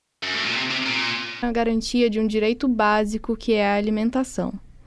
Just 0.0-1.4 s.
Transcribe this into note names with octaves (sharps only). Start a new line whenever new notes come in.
F#2
A2
A#2
C3
C3
A#2